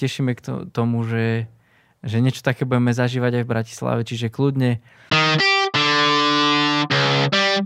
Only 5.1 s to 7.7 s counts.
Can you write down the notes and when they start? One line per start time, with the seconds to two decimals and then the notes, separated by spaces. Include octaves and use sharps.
5.12 D#3
5.40 G4
5.75 D3
6.92 C#2
7.33 G3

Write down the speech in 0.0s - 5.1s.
tešíme k to- tomu, že, že niečo také budeme zažívať aj v Bratislave. Čiže kľudne,